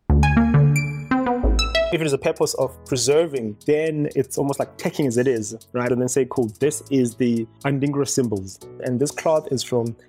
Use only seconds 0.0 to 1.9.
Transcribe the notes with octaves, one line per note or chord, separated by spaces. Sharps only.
D2
G#5
A#3
D3
D7
C4
B3
A1
E6
E5